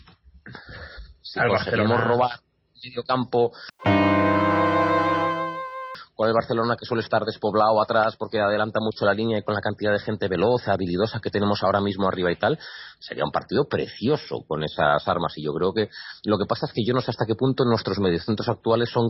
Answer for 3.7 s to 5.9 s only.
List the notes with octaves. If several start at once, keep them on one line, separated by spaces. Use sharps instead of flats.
G2 E3 D#4 C5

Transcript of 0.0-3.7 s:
Si conseguimos robar medio campo